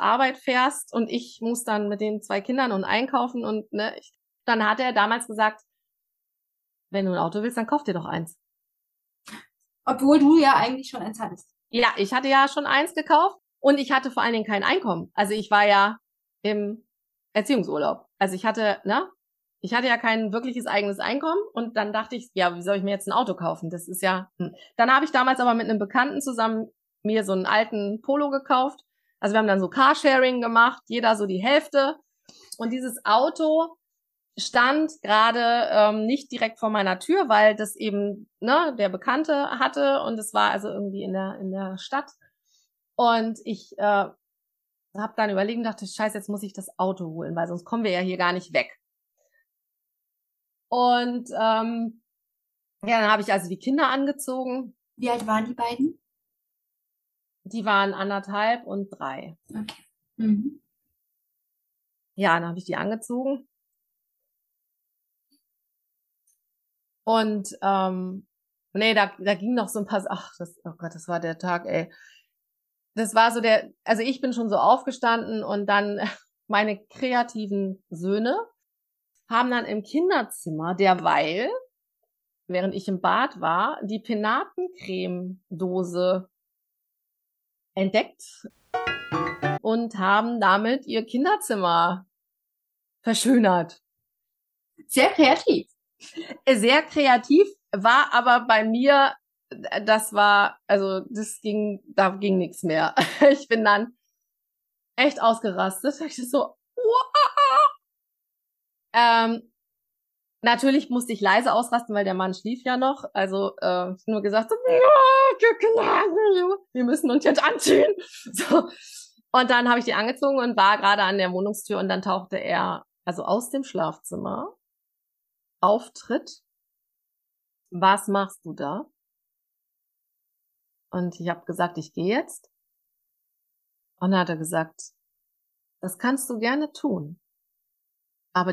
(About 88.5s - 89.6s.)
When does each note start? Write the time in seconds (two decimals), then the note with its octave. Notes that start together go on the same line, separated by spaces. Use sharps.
88.74 A#4 F#5 C#6
88.87 F6 G#6 B6 D#7 F7
89.12 F2 D#3 E3 F4 C#6 D6
89.27 B6
89.42 D3 F#4 D5 G5 A6